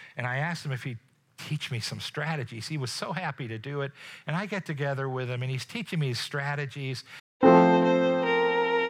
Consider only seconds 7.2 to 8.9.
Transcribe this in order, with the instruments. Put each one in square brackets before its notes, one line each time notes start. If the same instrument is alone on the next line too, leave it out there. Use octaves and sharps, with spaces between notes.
[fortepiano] F3 A3 C4 [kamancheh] C5
[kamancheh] C5
A#4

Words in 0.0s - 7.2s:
And I asked him if he'd teach me some strategies. He was so happy to do it. And I get together with him and he's teaching me these strategies.